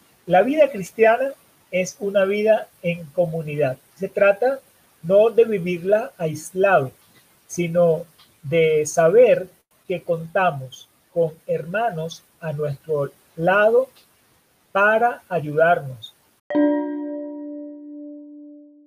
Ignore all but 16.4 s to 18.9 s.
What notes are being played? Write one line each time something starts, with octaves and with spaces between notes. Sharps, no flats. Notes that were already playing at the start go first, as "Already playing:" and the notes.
D4 D5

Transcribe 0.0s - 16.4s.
la vida cristiana es una vida en comunidad. Se trata no de vivirla aislado, sino de saber que contamos con hermanos a nuestro lado para ayudarnos